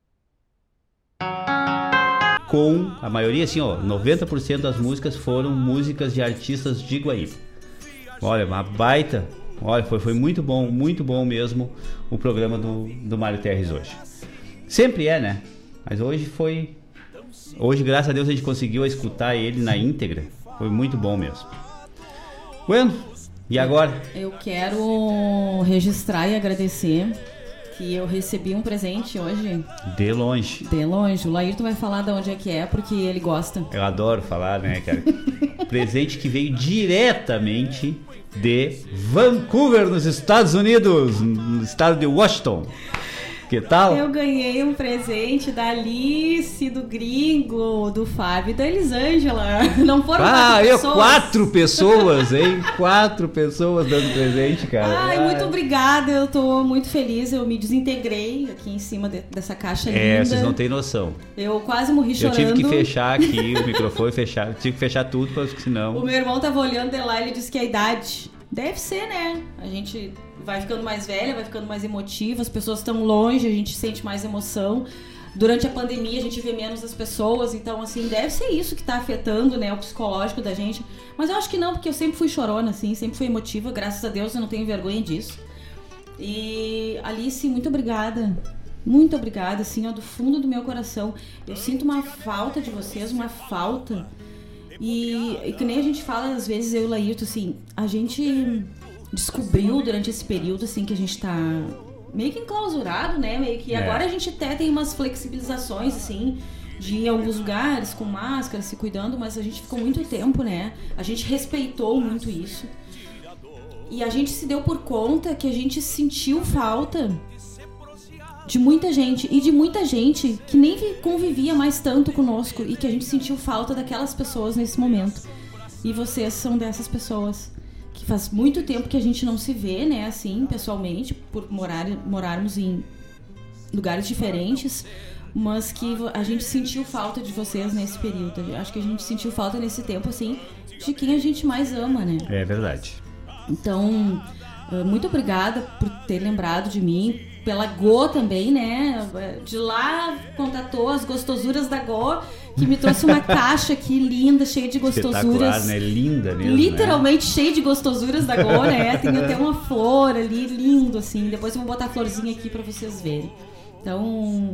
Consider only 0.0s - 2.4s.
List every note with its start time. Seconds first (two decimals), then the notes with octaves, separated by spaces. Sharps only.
1.21 F#3
1.47 C#4
1.67 F#3
1.92 C5
2.21 G#4